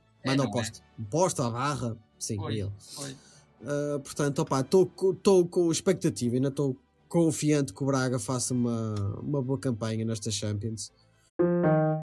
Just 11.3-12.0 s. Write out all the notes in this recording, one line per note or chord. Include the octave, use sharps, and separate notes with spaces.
F3
D#3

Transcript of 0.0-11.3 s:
É, manda não ao posto. Posto à barra. Sim, Foi. é ele. Foi. Uh, portanto, estou com expectativa, ainda estou confiante que o Braga faça uma, uma boa campanha nesta Champions,